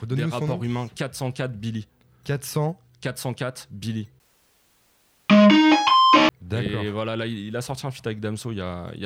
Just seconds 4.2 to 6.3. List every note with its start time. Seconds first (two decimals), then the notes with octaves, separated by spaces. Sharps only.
5.31 G#3
5.51 D#4
5.72 G#5
5.88 C6
6.14 D#4 C#5